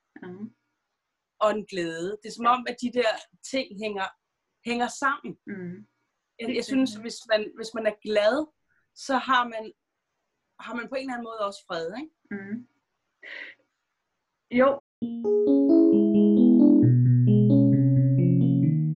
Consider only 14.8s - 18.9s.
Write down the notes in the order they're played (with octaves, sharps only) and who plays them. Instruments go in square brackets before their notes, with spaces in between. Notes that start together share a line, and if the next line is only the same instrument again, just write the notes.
[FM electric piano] A#3
G#4
C#4
E4
G#3
G#3
B3
D4
B2
B2
G#3
C#4
C3
C3
F3
A#3
D#3